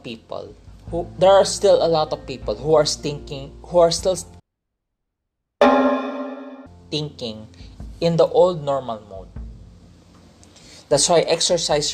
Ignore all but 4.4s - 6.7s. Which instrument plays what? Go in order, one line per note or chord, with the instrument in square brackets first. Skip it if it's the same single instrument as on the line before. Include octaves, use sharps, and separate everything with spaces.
[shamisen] C4 C#4 D5